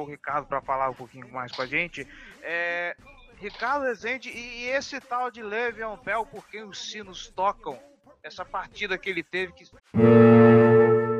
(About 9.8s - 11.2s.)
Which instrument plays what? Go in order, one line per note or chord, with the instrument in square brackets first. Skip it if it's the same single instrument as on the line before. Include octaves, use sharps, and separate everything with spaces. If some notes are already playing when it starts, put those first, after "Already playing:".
[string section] A#2 [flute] A4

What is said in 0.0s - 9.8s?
Ricardo para falar um pouquinho mais com a gente. É, Ricardo Rezende e, e esse tal de Le'Veon Bell, por quem os sinos tocam, essa partida que ele teve, que